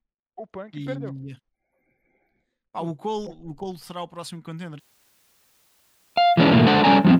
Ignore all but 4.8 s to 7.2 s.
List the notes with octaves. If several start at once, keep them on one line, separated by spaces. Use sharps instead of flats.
F5
E3 F3 G#3 B3 C#4 D4
G#2 B2 E3 A3 A#3
G#3 D4 A4 C5 D5 F#5
G3 C#4 A4 D5 G#5 A#5
F3 G3 A3 B3 C4